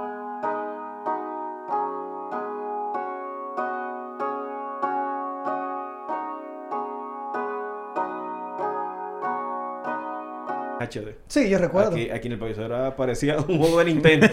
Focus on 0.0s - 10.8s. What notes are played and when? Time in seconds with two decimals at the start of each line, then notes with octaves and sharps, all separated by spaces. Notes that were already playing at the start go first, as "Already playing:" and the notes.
Already playing: G#3 B3 G#4
0.43 G#3 D#4 B4 D#5
1.06 D#4 F#4 B4
1.68 F#3 C#4 G#4
2.31 G#3 B3 G#4 B4
2.94 C#4 F#4 C#5
3.57 B3 F#4 D#5
4.20 C#4 G#4 C#5
4.82 C#4 F#4 C#5
5.45 C#4 F#4 D#5
6.08 D#4 F#4 C#5
6.71 B3 G#4 C#5
7.34 G#3 B3 G#4 B4
7.96 F#3 D#4 B4 D#5
8.58 F#3 D#4 G#4
9.22 B3 F#4 C#5
9.84 B3 D#4 B4 D#5
10.47 C#4 F#4 D#5